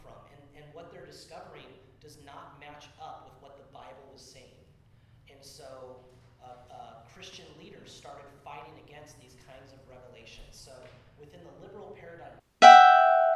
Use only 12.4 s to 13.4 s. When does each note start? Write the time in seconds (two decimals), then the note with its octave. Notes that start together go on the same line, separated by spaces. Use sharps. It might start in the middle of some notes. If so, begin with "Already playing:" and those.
12.62 E5 F#5 G5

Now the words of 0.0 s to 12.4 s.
from, and, and what they're discovering does not match up with what the Bible was saying. And so uh, uh, Christian leaders started fighting against these kinds of revelations. So within the liberal paradigm,